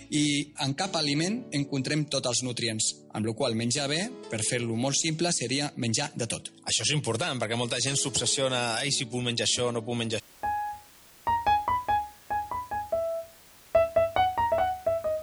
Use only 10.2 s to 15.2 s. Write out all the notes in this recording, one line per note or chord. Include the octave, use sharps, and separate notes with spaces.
G#5
A#5
G#5
B5
G#5
G#5
B5
G#5
E5
E5
E5
F#5
A#5
E5
F#5
E5
D#5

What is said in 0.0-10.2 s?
I en cap aliment encontrem tots els nutrients, amb la qual menjar bé, per fer-lo molt simple, seria menjar de tot. Això és important, perquè molta gent s'obsessiona ai, si puc menjar això, no puc menjar